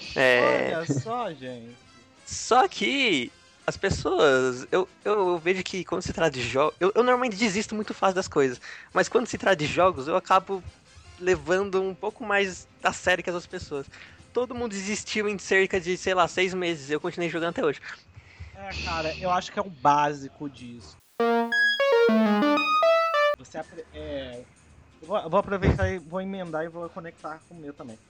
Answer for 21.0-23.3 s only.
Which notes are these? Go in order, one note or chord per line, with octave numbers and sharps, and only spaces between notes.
A#3
G#6
C#5
A#4
A3
G#3
D4
D#6
E5
D5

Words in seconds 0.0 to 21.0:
É. Olha só, gente. Só que as pessoas, eu, eu vejo que quando se trata de jogos, eu, eu normalmente desisto muito fácil das coisas, mas quando se trata de jogos, eu acabo levando um pouco mais a sério que as outras pessoas. Todo mundo desistiu em cerca de, sei lá, seis meses, eu continuei jogando até hoje. É, cara, eu acho que é o básico disso.